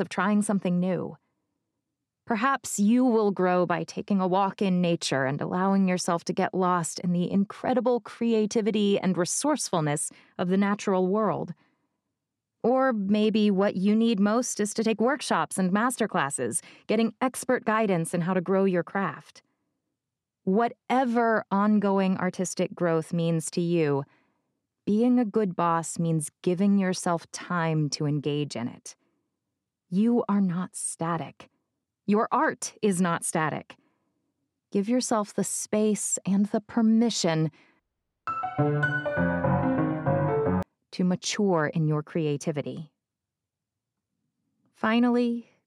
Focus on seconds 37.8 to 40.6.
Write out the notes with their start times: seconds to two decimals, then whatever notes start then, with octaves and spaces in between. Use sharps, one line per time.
38.27 E6
38.43 F#5
38.58 D3
38.83 F#6
39.06 D5
39.17 F2
39.44 F#1
39.63 C4
39.78 D#3
40.06 G1
40.28 A4
40.46 F#2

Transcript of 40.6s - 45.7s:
to mature in your creativity. Finally,